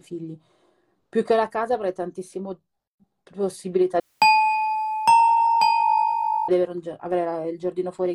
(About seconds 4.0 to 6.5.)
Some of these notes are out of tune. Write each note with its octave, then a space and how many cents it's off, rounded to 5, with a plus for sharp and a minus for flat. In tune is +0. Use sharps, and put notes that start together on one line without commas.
A5 -25
A#5 -20
A5 -20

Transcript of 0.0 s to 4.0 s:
figli, più che la casa avrei tantissime possibilità